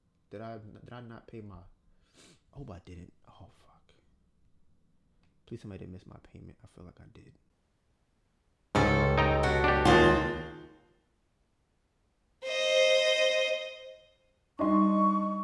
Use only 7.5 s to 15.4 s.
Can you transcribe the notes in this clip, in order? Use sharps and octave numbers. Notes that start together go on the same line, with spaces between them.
C#2 G#2 C#4 E4 G4 A4 C6
D#4 G5 A#5 E6
B2 F#4 A5
B3 D4 G4
D#2 F4 F#4 G#4 C5
C5 D#5
G3 D4 D#4 D#5 C6 C#6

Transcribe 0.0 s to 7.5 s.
did I did I not pay my? Oh, but I didn't. Oh fuck. Please somebody didn't miss my payment. I feel like I did.